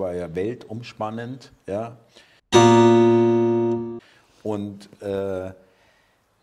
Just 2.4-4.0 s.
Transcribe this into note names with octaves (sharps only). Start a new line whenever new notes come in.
A#2 B3 A#5